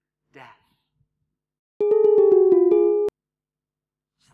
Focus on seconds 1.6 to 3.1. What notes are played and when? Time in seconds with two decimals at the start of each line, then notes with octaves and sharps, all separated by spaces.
1.81 G#4
1.91 A4
2.04 G#4
2.18 G4
2.32 F#4
2.52 F4
2.71 G#4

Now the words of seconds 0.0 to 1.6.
death,